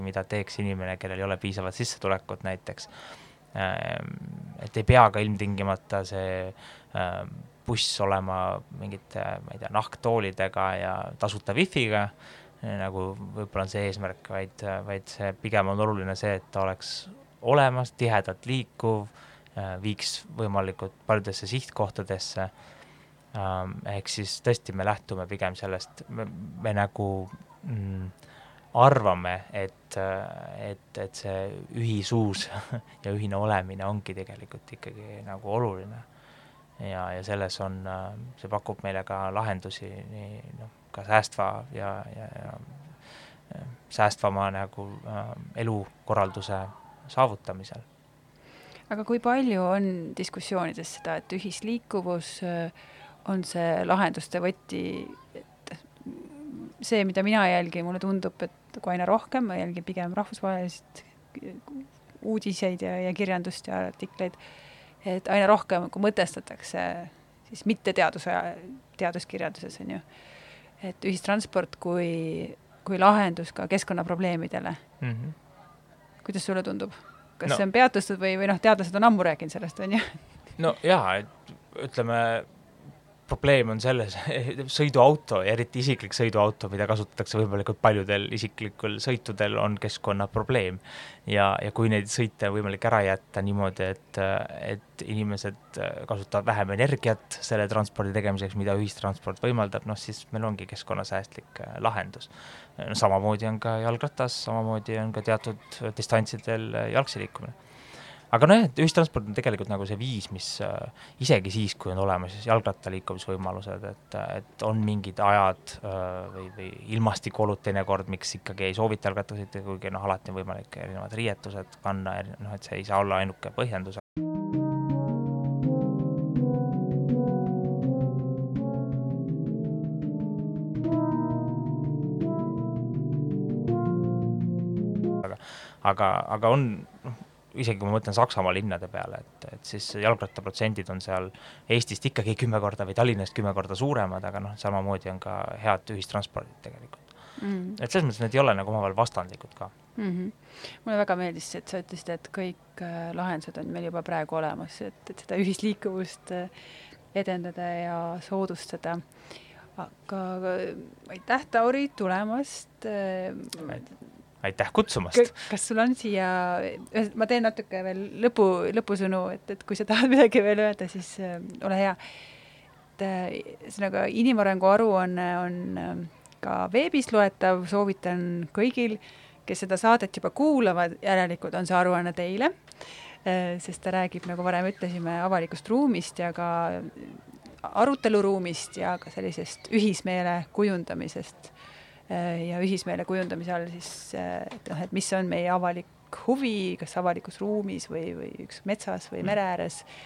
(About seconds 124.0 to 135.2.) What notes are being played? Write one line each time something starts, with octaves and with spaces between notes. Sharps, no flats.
E3 D#4
G3
C#3 D#4
C#3
C#3 C#4
A#3
C#3
C#3
D#3 C4
G3
D#3
D#3
C#3 B3
C#3
F#3
C#3
A#3 B3
F#3
F#3
C#3
C3 C4
C3
C3
C3
A3 C#4
C3
C3
E3
D#3
A3
D#3
D#3
G#3 D4
G#3
D#3
D#3
B2 D#4
E4
B2 D#4
A#3
B2
D3
D3
D3
F#3
G3 E4
A#3
B2
B2
D3
D3
G3
A#3
A#2 F4
F3
A#2
A#2
F3
F3
G#3
G#3
F4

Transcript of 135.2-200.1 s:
aga aga, aga on noh, isegi kui ma mõtlen Saksamaa linnade peale, et, et siis jalgrattaprotsendid on seal Eestist ikkagi kümme korda või Tallinnast kümme korda suuremad, aga noh, samamoodi on ka head ühistranspordid tegelikult mm.. et selles mõttes need ei ole nagu omavahel vastandlikud ka mm. -hmm. mulle väga meeldis, et sa ütlesid, et kõik äh, lahendused on meil juba praegu olemas, et, et seda ühisliikuvust äh, edendada ja soodustada. aga äh, aitäh, Tauri, tulemast äh,. aitäh kutsumast. kas sul on siia, ma teen natuke veel lõpu, lõpusõnu, et, et kui sa tahad midagi veel öelda, siis äh, ole hea. et ühesõnaga äh, inimarengu aruanne on, on ka veebis loetav, soovitan kõigil, kes seda saadet juba kuulavad, järelikult on see aruanne teile, äh, sest ta räägib, nagu varem ütlesime, avalikust ruumist ja ka aruteluruumist ja ka sellisest ühismeele kujundamisest. Äh, ja ühismeele kujundamise all siis, äh, et noh, et mis on meie avalik huvi, kas avalikus ruumis või, või üks metsas või mere ääres